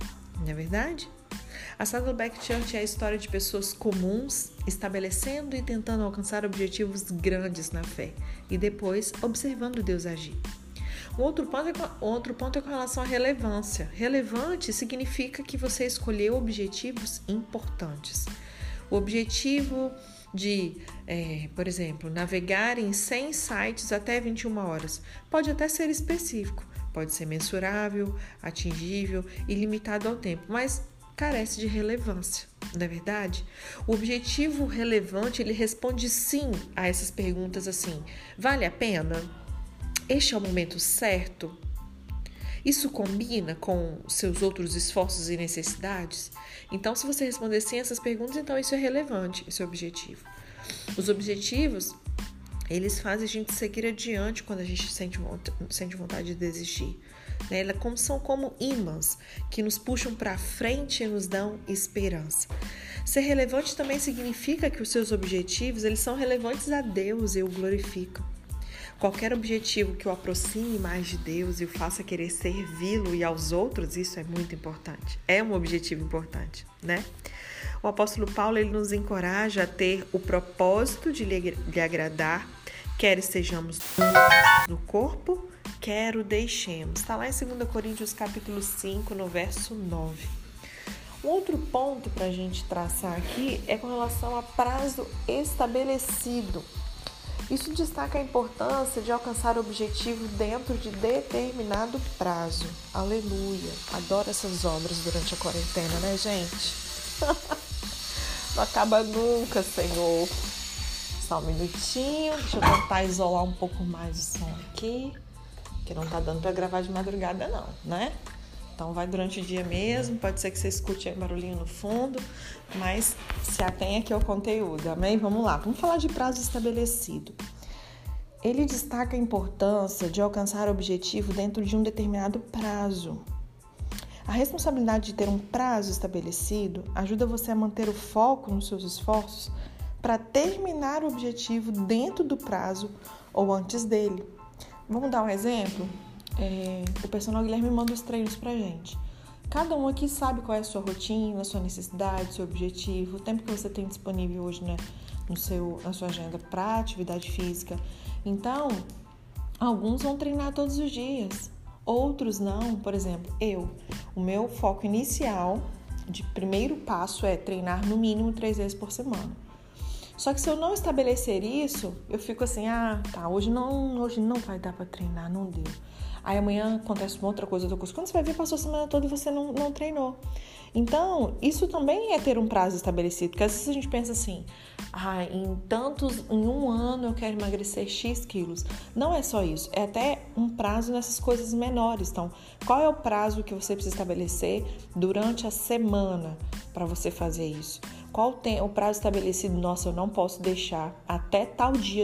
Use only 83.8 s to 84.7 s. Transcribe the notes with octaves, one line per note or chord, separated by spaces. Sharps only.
F#3 E5
C5 E5 F#5
G#5 G6 A#6 C#7
A5 A#5 C#6 F#6 A6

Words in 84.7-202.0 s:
no corpo, quer o deixemos. Está lá em 2 Coríntios capítulo 5, no verso 9. Um outro ponto para a gente traçar aqui é com relação a prazo estabelecido. Isso destaca a importância de alcançar o objetivo dentro de determinado prazo. Aleluia! Adoro essas obras durante a quarentena, né, gente? Não acaba nunca, Senhor. Só um minutinho, deixa eu tentar isolar um pouco mais o som aqui que não tá dando para gravar de madrugada não, né? Então vai durante o dia mesmo, pode ser que você escute barulhinho no fundo, mas se atenha aqui ao conteúdo, amém? Vamos lá, vamos falar de prazo estabelecido. Ele destaca a importância de alcançar o objetivo dentro de um determinado prazo. A responsabilidade de ter um prazo estabelecido ajuda você a manter o foco nos seus esforços para terminar o objetivo dentro do prazo ou antes dele. Vamos dar um exemplo? É, o personal Guilherme manda os treinos pra gente. Cada um aqui sabe qual é a sua rotina, a sua necessidade, seu objetivo, o tempo que você tem disponível hoje né, no seu, na sua agenda para atividade física. Então, alguns vão treinar todos os dias, outros não. Por exemplo, eu, o meu foco inicial de primeiro passo é treinar no mínimo três vezes por semana. Só que se eu não estabelecer isso, eu fico assim, ah, tá, hoje não, hoje não vai dar para treinar, não deu. Aí amanhã acontece uma outra coisa, outra coisa. Quando você vai ver, passou a semana toda e você não, não treinou. Então, isso também é ter um prazo estabelecido, porque às vezes a gente pensa assim, ah, em tantos, em um ano eu quero emagrecer X quilos. Não é só isso, é até um prazo nessas coisas menores. Então, qual é o prazo que você precisa estabelecer durante a semana para você fazer isso? Qual tem o prazo estabelecido? Nossa, eu não posso deixar até tal dia